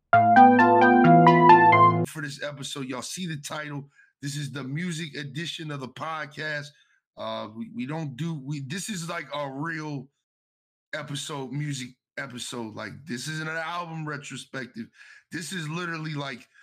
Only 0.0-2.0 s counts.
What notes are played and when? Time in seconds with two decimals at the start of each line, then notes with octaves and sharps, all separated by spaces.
0.13 A2 F5
0.36 B3 G5
0.59 F4 A5
0.81 B3 G5
1.04 E3 F5
1.27 F4 B5
1.49 F4 A5
1.72 A2 C6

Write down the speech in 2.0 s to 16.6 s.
for this episode. Y'all see the title. This is the music edition of the podcast. Uh, we, we don't do we. This is like a real episode, music episode. Like this isn't an album retrospective. This is literally like